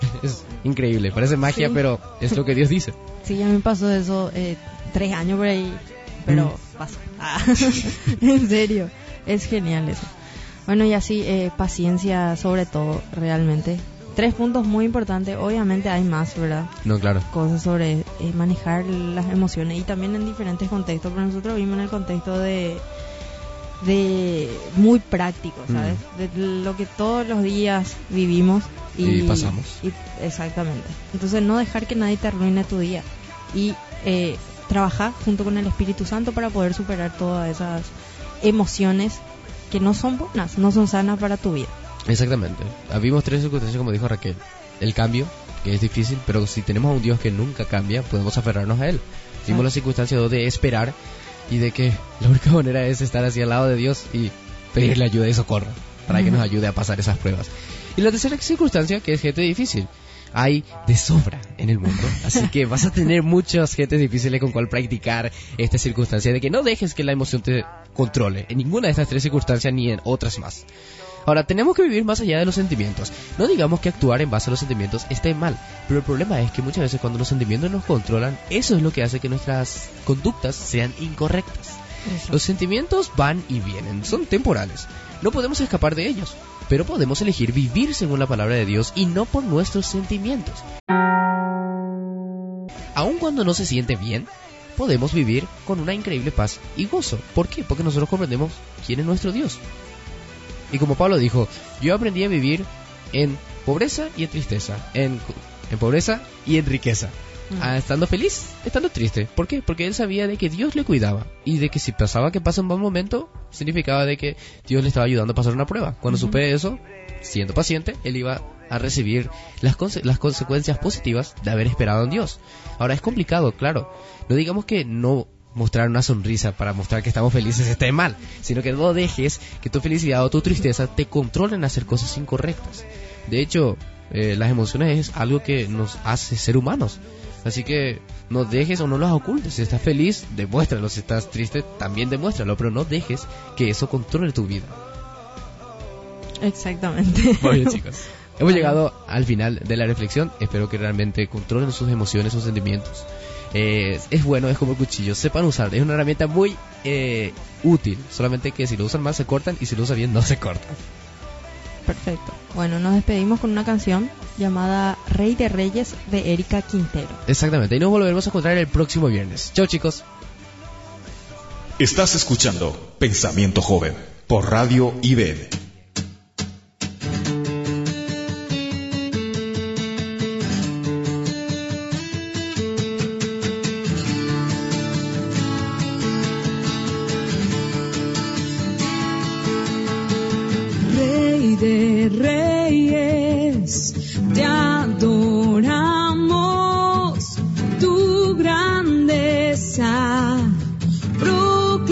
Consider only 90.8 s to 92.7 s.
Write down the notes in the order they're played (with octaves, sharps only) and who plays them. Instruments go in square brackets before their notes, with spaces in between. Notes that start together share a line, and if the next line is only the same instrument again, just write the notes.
[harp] F#3 G4 A#5 F6